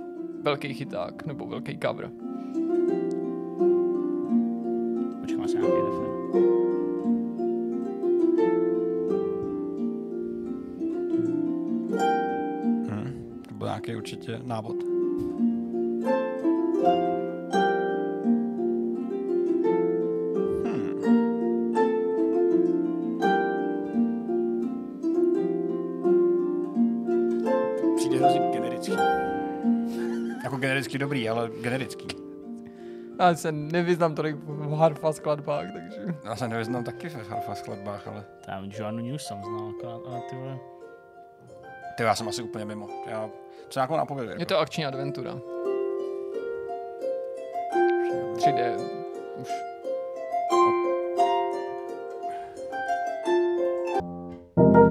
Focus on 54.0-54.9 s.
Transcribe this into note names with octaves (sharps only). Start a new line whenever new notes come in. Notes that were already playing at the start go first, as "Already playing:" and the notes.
Already playing: F2
E2 C3 F3 G#3 A#4
A#4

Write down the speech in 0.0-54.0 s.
velký chyták nebo velký cover. Počkám, asi nějaký refren. To byl nějaký určitě návod. Hmm. Genericky dobrý, ale generický. Já se nevyznám tolik v harfa skladbách, takže... Já se nevyznám taky v harfa skladbách, ale Tam Joannu News jsem znal, akorát, ale ty vole. ty já jsem asi úplně mimo. Já, co nějakou napovědu? Je to akční adventura. 3D. Už.